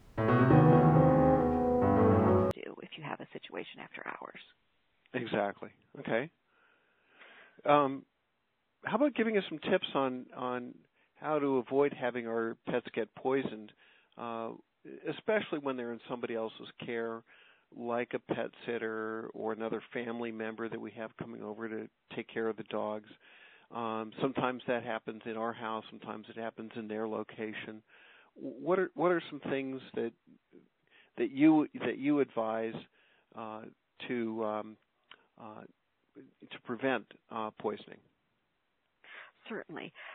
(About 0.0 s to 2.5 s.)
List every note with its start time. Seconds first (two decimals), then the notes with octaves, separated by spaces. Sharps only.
0.18 A2
0.28 B2
0.39 C3
0.50 D#2 D#3 B3
0.66 E3
0.72 D#2 D#3
0.94 E2 E3 C4
1.38 B3
1.81 G2 G3
1.96 A2 A3
2.11 F#2 F#3
2.25 F#2 F#3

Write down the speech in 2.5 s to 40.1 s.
do if you have a situation after hours. Exactly. Okay. Um, how about giving us some tips on on how to avoid having our pets get poisoned? Uh, especially when they're in somebody else's care, like a pet sitter or another family member that we have coming over to take care of the dogs. Um, sometimes that happens in our house. Sometimes it happens in their location. What are what are some things that that you that you advise uh, to um, uh, to prevent uh, poisoning? Certainly.